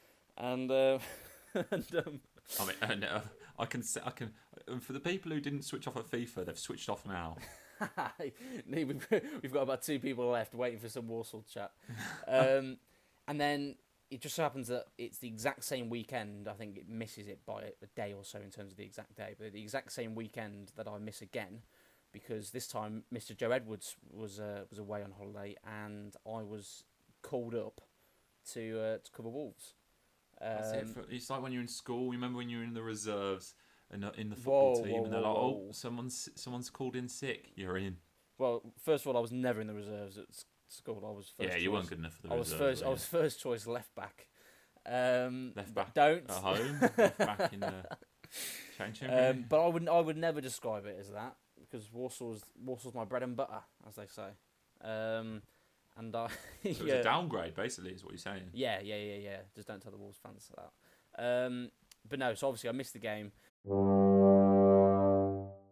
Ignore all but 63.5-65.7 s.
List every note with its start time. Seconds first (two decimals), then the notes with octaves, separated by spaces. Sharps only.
63.67 G2 G3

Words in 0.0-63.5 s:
and uh, and um, I mean, and, uh, I can I can for the people who didn't switch off at FIFA, they've switched off now. we've got about two people left waiting for some Walsall chat. Um, and then it just so happens that it's the exact same weekend. I think it misses it by a day or so in terms of the exact day, but the exact same weekend that I miss again, because this time Mr. Joe Edwards was uh, was away on holiday and I was called up to uh, to cover Wolves. Um, it. For, it's like when you're in school. You remember when you were in the reserves and in the football whoa, team, whoa, and they're like, "Oh, someone's someone's called in sick. You're in." Well, first of all, I was never in the reserves at school. I was first. Yeah, choice. you weren't good enough for the reserves. I was first. I was first choice left back. Um, left back. Don't at home. left back in the change um, But I would I would never describe it as that because Walsall's Walsall's my bread and butter, as they say. Um, and I. so yeah. it was a downgrade, basically, is what you're saying. Yeah, yeah, yeah, yeah. Just don't tell the Wolves fans that. Um, but no, so obviously I missed the game.